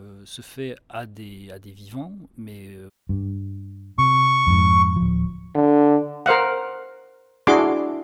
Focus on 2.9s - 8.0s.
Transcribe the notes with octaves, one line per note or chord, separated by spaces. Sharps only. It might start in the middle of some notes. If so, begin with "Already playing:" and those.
G2
C3 C#6
F2 G#2
D1 F3
D3
A#4 C5 F5 F#5
D4 E4 F#4 G#4 C6 D6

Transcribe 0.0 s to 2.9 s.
se fait à des, à des vivants, mais